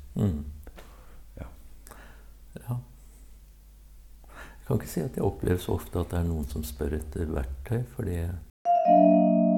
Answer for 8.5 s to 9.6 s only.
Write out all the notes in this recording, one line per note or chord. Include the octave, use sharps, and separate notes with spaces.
F5
E5
F#3 A#3 D4 D#5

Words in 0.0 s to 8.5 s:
Mm. Ja. Ja. Jeg kan ikke si at jeg opplever så ofte at det er noen som spør etter verktøy, for jeg